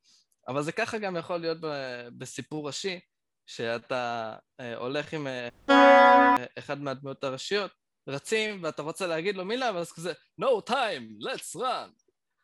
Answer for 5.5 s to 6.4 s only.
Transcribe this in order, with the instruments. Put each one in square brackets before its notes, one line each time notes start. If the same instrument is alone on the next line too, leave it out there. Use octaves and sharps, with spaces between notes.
[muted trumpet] B3 [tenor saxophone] C#4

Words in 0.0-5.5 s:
אבל זה ככה גם יכול להיות ב- בסיפור ראשי, שאתה uh, הולך עם uh,